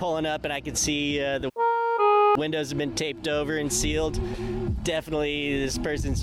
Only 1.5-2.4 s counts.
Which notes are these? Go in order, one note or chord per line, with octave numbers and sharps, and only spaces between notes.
A#4
G#4